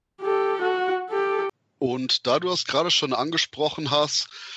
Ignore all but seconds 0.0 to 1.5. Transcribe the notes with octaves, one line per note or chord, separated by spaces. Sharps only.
G4 A4
F#4
G4 A4